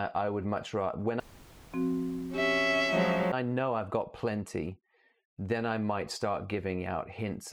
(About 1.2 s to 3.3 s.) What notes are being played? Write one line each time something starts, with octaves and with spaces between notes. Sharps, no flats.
F3 C4 F#4
C#4 G4 E5
F3 F#3 G#3